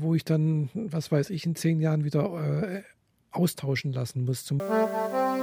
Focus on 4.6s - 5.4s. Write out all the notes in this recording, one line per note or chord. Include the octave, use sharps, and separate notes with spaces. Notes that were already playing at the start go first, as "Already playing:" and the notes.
Already playing: G3
A3
A3
C4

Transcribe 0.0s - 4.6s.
wo ich dann, was weiß ich, in zehn Jahren wieder äh, austauschen lassen muss zum